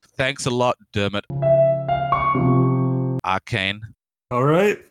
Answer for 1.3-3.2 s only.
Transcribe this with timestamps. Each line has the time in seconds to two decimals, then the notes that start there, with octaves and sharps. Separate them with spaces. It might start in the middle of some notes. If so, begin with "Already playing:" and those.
Already playing: C#3 F3
1.42 E5
1.88 F5
2.12 C#6
2.35 C3 F3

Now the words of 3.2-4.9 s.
Arcane. All right.